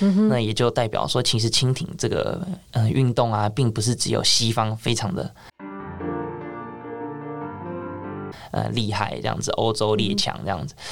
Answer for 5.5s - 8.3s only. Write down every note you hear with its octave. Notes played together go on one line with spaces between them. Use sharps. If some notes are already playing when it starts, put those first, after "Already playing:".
G3 D4
F2
D3 F3 A#3 D4
A#2
A#3 D4
A#2
A#3 D4
D3
A#3 D4
G2
F3 C4
G2
D3 G3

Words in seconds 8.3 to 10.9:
呃厉害这样子，欧洲列强这样子。